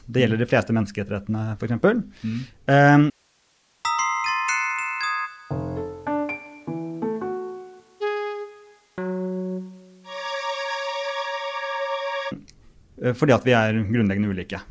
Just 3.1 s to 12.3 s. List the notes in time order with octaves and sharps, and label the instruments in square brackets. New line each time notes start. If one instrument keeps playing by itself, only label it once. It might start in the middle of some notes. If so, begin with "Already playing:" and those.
[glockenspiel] A#5 D#6 E6 B6
C6 C7
C6 A6 D#7
F#6 C7 C#7 E7
E7
D#6 G#6
[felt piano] F1
A4
D4
D7
E3
A3
F#4
[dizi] G#4
[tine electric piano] F#3
[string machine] C#5 A#5 D6 G#6